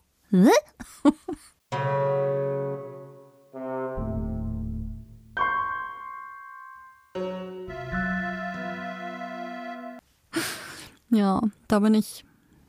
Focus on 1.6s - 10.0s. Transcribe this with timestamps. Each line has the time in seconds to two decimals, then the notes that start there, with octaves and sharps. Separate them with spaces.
1.72 C#3 F#3 A3
3.55 C3
3.97 D#1 A2
5.37 C6 C#6 G6
7.15 F#3
7.68 C3 F4 E5
7.92 F#3 E6 F#6 A6
8.54 B3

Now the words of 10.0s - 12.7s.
ja, da bin ich.